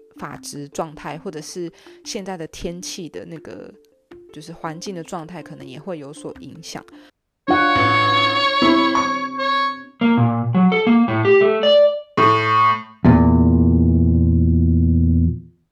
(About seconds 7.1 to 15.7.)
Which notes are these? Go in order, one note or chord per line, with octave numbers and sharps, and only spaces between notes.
D4 F4 C#5 F#5
A1 C#7
C4 E4 B5
C#6
C#5
A#3
A#2
F#3
A4
A#3
A2
G4
A3
D5
A2
E2 A#2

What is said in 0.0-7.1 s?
发质状态，或者是现在的天气的那个就是环境的状态，可能也会有所影响。